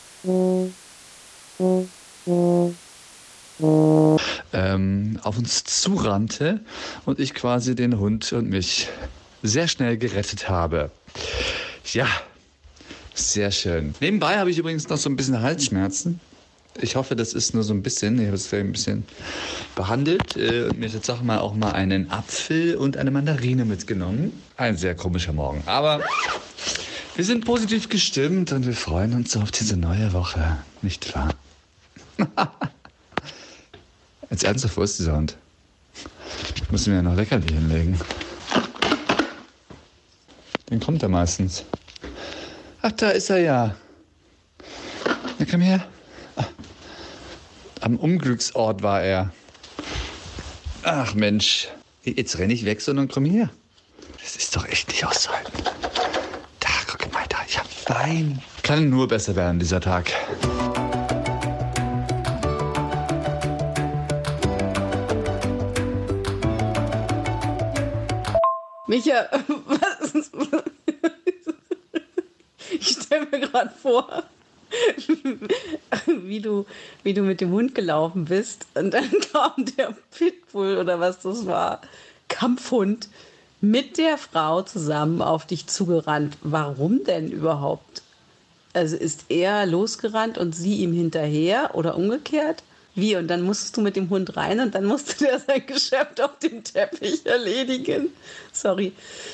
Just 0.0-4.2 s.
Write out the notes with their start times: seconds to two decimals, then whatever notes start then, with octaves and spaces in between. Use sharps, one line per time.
0.25 F#3
1.60 F#3
2.27 F3
3.61 D#3